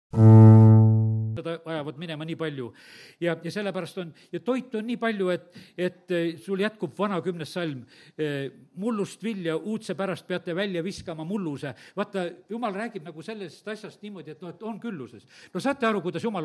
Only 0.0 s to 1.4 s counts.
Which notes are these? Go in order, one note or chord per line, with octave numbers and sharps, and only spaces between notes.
A2